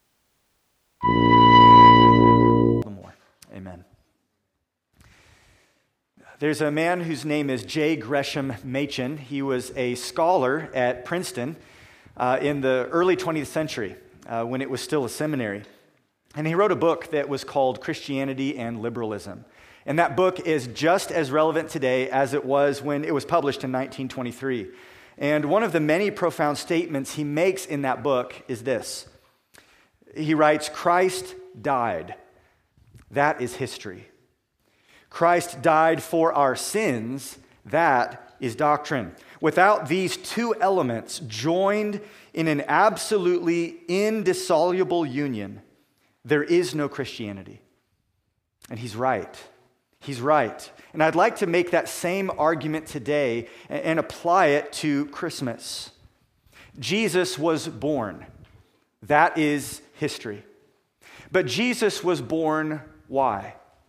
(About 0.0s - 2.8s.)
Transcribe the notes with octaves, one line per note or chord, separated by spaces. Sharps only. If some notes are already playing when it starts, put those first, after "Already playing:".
A#1 B5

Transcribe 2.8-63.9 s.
the more. Amen. There's a man whose name is J. Gresham Machen. He was a scholar at Princeton uh, in the early 20th century uh, when it was still a seminary. And he wrote a book that was called Christianity and Liberalism. And that book is just as relevant today as it was when it was published in 1923. And one of the many profound statements he makes in that book is this He writes, Christ died. That is history. Christ died for our sins. That is doctrine. Without these two elements joined in an absolutely indissoluble union, there is no Christianity. And he's right. He's right. And I'd like to make that same argument today and apply it to Christmas. Jesus was born. That is history. But Jesus was born why?